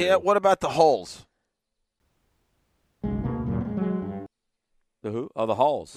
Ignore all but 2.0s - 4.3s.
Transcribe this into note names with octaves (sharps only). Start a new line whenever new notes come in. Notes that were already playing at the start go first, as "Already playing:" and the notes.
F#1 B1 G#3
D2 B2 A#3
D1 F#2 A#2 C#3
G#3 B3
F#3 G#3
G2